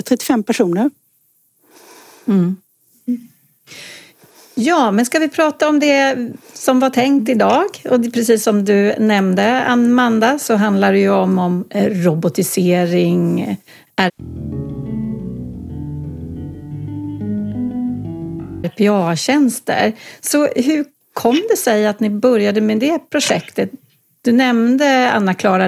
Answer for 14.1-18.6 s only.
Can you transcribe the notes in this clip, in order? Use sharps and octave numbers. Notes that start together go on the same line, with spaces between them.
E1
D2
C#3
B1
A3
B1
B1
E1
E1
D3
E1
E2
F#1
D3
D3
G#1
D4
G#1
G#3
G#1
B3
B3
G#1
E3
F#1
F#1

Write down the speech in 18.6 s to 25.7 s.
RPA-tjänster. Så hur kom det sig att ni började med det projektet? Du nämnde, Anna-Klara,